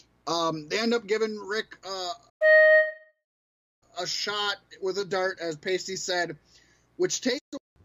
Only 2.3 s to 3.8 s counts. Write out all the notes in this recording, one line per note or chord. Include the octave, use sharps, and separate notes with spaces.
D#5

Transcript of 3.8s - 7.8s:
a shot with a dart, as Pasty said, which takes.